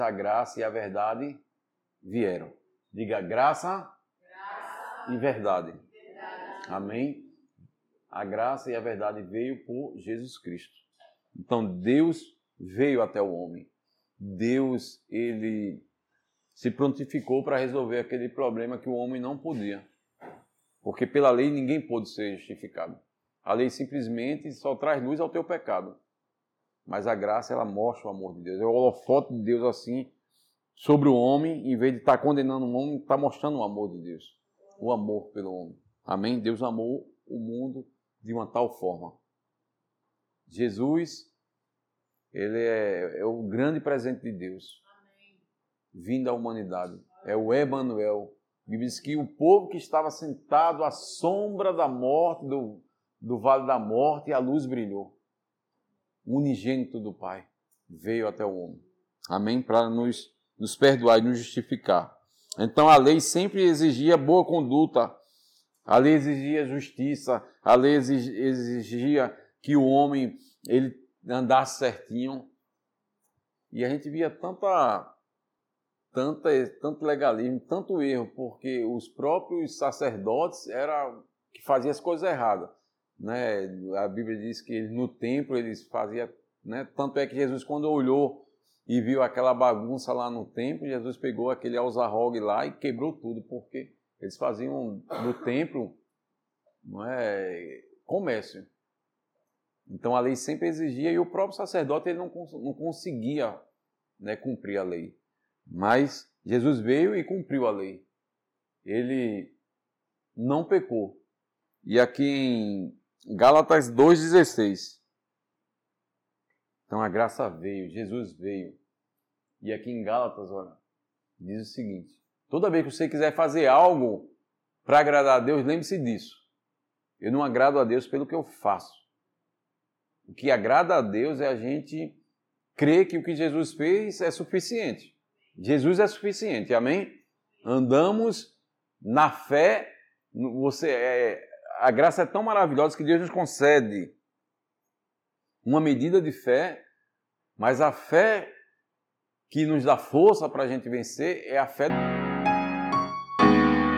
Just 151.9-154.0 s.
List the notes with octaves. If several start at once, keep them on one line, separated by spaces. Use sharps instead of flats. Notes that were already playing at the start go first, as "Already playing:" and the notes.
Already playing: C#2 C#3 F#3 B3
G#5
C#6
D#2 D#3 G#3 B3 C#6